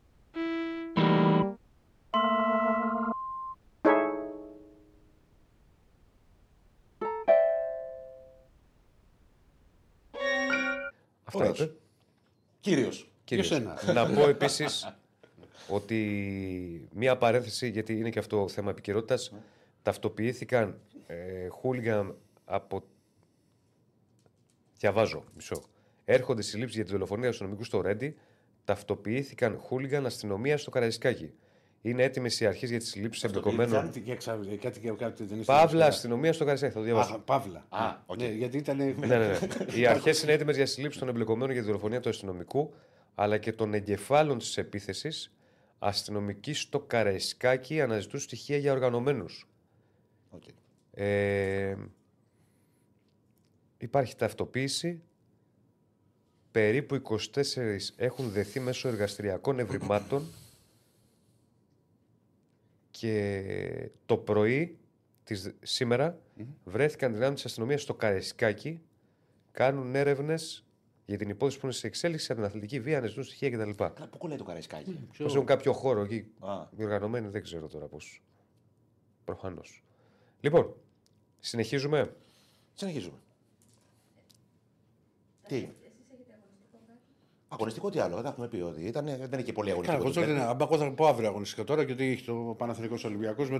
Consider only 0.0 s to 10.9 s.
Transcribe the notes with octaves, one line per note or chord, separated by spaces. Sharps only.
E4
E3 G3 A3 A#3 D#4 F#4 B5
A3 A#3 E5 C6
D#4 E4 G#4 A4 C#5 E5
A4 A#5
C5 D5 E5 G5
C4 C#5 A#6
F6 F#6 D7